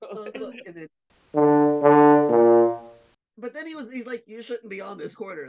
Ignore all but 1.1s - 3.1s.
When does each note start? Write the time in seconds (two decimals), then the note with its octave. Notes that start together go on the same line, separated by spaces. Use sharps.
1.35 D3
1.82 D3
2.29 A#2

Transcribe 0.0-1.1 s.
Like- and then-